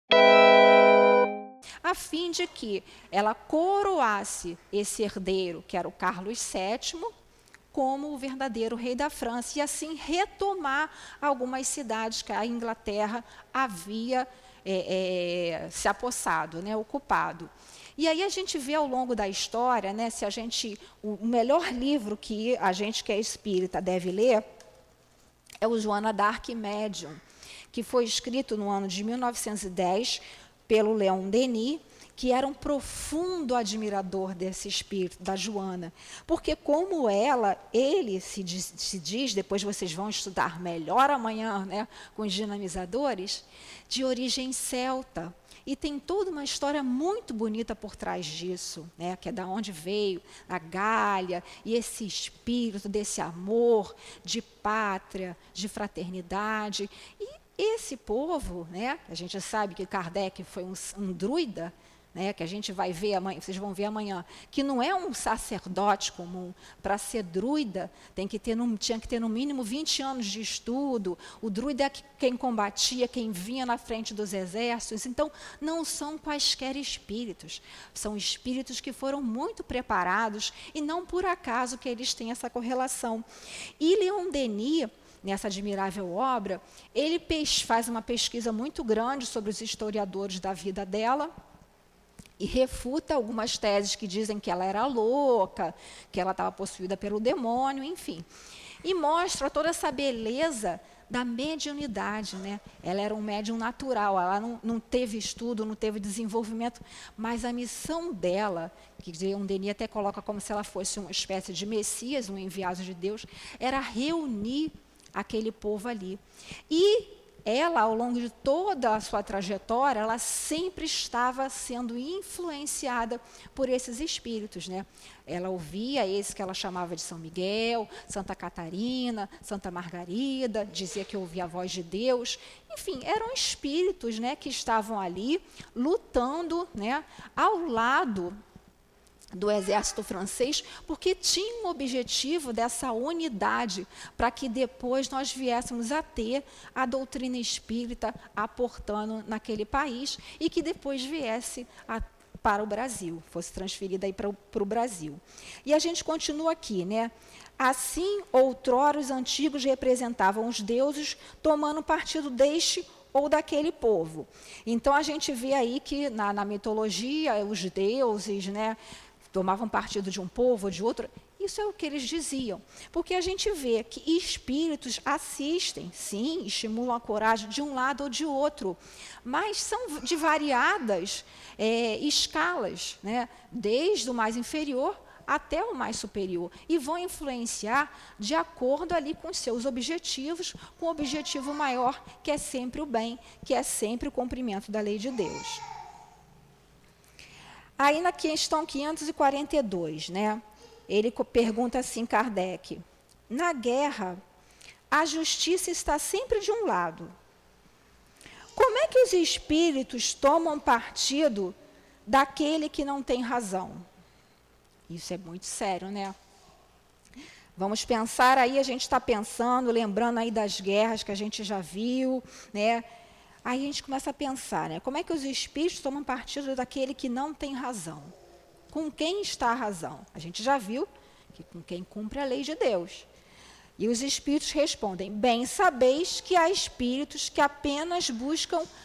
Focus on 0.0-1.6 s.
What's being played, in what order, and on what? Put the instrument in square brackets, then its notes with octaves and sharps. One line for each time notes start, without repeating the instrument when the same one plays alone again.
[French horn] G#3 [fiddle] C4 G5 [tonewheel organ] B4 [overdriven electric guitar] E5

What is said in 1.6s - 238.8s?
a fim de que ela coroasse esse herdeiro, que era o Carlos VII, como o verdadeiro rei da França, e assim retomar algumas cidades que a Inglaterra havia é, é, se apossado, né, ocupado. E aí a gente vê ao longo da história, né, se a gente, o melhor livro que a gente que é espírita deve ler é o Joana Dark Medium, que foi escrito no ano de 1910 pelo Leon Denis, que era um profundo admirador desse espírito, da Joana. Porque, como ela, ele se diz, se diz, depois vocês vão estudar melhor amanhã né, com os dinamizadores, de origem celta. E tem toda uma história muito bonita por trás disso, né? que é da onde veio a Gália e esse espírito desse amor de pátria, de fraternidade. E esse povo, né? a gente sabe que Kardec foi um, um druida, né, que a gente vai ver amanhã, vocês vão ver amanhã, que não é um sacerdote comum. Para ser druida, tem que ter, no, tinha que ter no mínimo 20 anos de estudo. O druida é quem combatia, quem vinha na frente dos exércitos. Então, não são quaisquer espíritos. São espíritos que foram muito preparados e não por acaso que eles têm essa correlação. E Leon Denis nessa admirável obra, ele faz uma pesquisa muito grande sobre os historiadores da vida dela e refuta algumas teses que dizem que ela era louca, que ela estava possuída pelo demônio, enfim. E mostra toda essa beleza da mediunidade. Né? Ela era um médium natural, ela não, não teve estudo, não teve desenvolvimento, mas a missão dela, que um Denis até coloca como se ela fosse uma espécie de Messias, um enviado de Deus, era reunir aquele povo ali. E ela, ao longo de toda a sua trajetória, ela sempre estava sendo influenciada por esses espíritos. Né? Ela ouvia esse que ela chamava de São Miguel, Santa Catarina, Santa Margarida, dizia que ouvia a voz de Deus. Enfim, eram espíritos né, que estavam ali lutando né, ao lado do exército francês, porque tinha um objetivo dessa unidade, para que depois nós viéssemos a ter a doutrina espírita aportando naquele país e que depois viesse a, para o Brasil, fosse transferida aí para o, para o Brasil. E a gente continua aqui, né? Assim, outrora os antigos representavam os deuses, tomando partido deste ou daquele povo. Então a gente vê aí que na, na mitologia os deuses, né? Tomavam partido de um povo ou de outro. Isso é o que eles diziam. Porque a gente vê que espíritos assistem, sim, estimulam a coragem de um lado ou de outro, mas são de variadas é, escalas, né? desde o mais inferior até o mais superior, e vão influenciar de acordo ali com seus objetivos, com o objetivo maior, que é sempre o bem, que é sempre o cumprimento da lei de Deus. Aí na questão 542, né, ele pergunta assim, Kardec, na guerra, a justiça está sempre de um lado. Como é que os espíritos tomam partido daquele que não tem razão? Isso é muito sério, né? Vamos pensar aí, a gente está pensando, lembrando aí das guerras que a gente já viu, né? Aí a gente começa a pensar, né? Como é que os espíritos tomam partido daquele que não tem razão? Com quem está a razão? A gente já viu que com quem cumpre a lei de Deus. E os espíritos respondem: Bem sabeis que há espíritos que apenas buscam